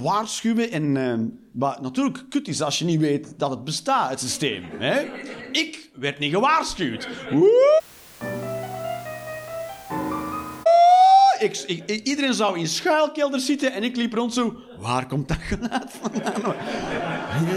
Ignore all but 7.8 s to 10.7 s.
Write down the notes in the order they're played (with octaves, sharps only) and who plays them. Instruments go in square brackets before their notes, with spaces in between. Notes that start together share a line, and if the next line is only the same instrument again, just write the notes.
[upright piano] B1 B2 G3 [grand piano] D5
[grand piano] E5
F#5
E5
F5
D#5
D#5
E5
G5
[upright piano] F1 D#2 D#3 F#3 [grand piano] A5
[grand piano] D6
D#6